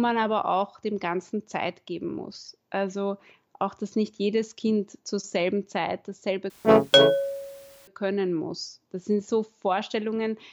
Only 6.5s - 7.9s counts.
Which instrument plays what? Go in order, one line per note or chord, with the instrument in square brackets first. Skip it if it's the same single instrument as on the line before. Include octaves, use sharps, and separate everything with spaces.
[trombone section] F#2 C#3 E3 A3
[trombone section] C#3 E3 A3 [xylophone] C#5